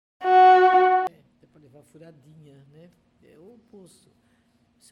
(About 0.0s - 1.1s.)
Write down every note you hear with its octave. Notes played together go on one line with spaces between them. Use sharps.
F#4